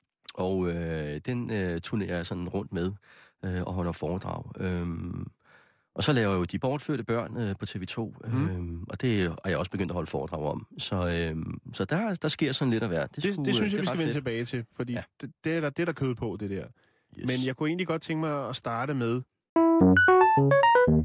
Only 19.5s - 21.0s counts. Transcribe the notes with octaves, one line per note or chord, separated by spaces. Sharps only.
E4
F#2
F#6
F#4
A5
C#3
C#5
A#5
B4
D#2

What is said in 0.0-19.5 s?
Og øh, den øh, turnerer jeg sådan rundt med øh, og holder foredrag. Øhm, og så laver jeg jo De Bortfødte Børn øh, på TV2. Mm. Øhm, og det er jeg også begyndt at holde foredrag om. Så, øhm, så der, der sker sådan lidt af hvert. Det, det synes øh, jeg, vi er skal vende tilbage til, fordi. Ja. det, det, er der, det er der kød på, det der. Yes. Men jeg kunne egentlig godt tænke mig at starte med,